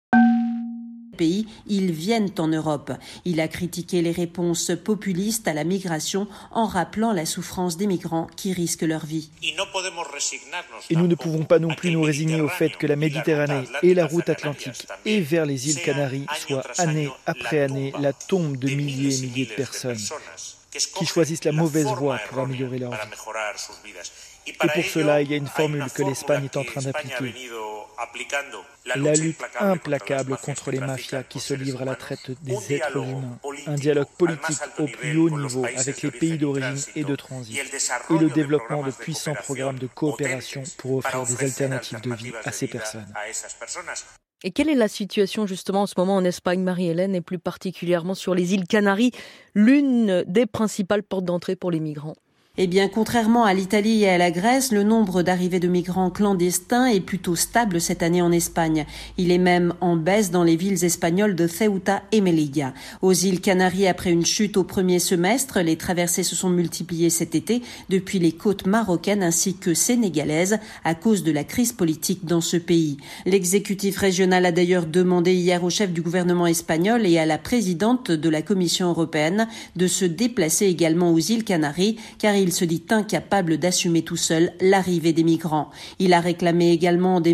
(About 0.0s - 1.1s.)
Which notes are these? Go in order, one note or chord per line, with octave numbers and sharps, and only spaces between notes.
A#3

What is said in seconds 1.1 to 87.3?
pays, ils viennent en Europe. Il a critiqué les réponses populistes à la migration en rappelant la souffrance des migrants qui risquent leur vie. Et nous ne pouvons pas non plus nous résigner au fait que la Méditerranée et la route atlantique et vers les îles Canaries soit année après année la tombe de milliers et milliers de personnes qui choisissent la mauvaise voie pour améliorer leur vie. Et pour cela, il y a une formule que l'Espagne est en train d'appliquer. La lutte implacable contre les mafias qui se livrent à la traite des êtres humains. Un dialogue politique au plus haut niveau avec les pays d'origine et de transit. Et le développement de puissants programmes de coopération pour offrir des alternatives de vie à ces personnes. Et quelle est la situation justement en ce moment en Espagne, Marie-Hélène, et plus particulièrement sur les îles Canaries, l'une des principales portes d'entrée pour les migrants? Eh bien, contrairement à l'Italie et à la Grèce, le nombre d'arrivées de migrants clandestins est plutôt stable cette année en Espagne. Il est même en baisse dans les villes espagnoles de Ceuta et Melilla. Aux îles Canaries, après une chute au premier semestre, les traversées se sont multipliées cet été depuis les côtes marocaines ainsi que sénégalaises à cause de la crise politique dans ce pays. L'exécutif régional a d'ailleurs demandé hier au chef du gouvernement espagnol et à la présidente de la Commission européenne de se déplacer également aux îles Canaries car il se dit incapable d'assumer tout seul l'arrivée des migrants. Il a réclamé également des